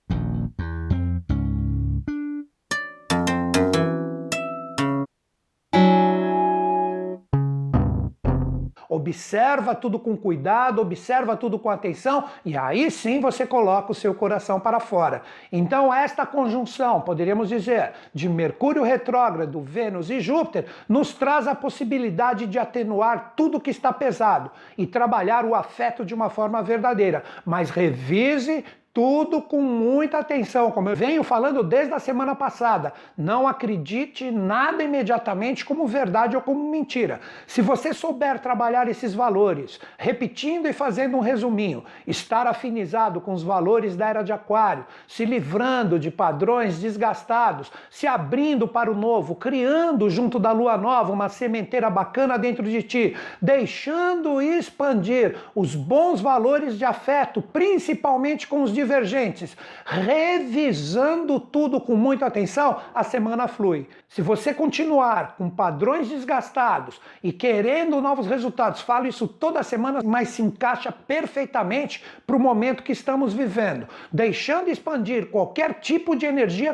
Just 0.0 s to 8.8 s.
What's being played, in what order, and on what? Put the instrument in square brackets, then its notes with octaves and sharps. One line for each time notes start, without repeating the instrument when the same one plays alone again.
[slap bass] D#1 A#1 D#2
E2
F2 C4
C#2 G#2 C#4
D4
[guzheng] D5
F2
C4
F#2
E3
E5
C#3
[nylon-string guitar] F#3 D4 E4 [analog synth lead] G#5
[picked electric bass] C#3
C#2 G2 B2
E1 E2 C3